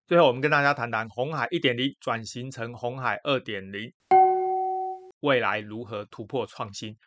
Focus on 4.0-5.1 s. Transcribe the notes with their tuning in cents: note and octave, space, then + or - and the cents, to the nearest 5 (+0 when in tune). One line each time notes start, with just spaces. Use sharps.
F#4 +5 F#5 +35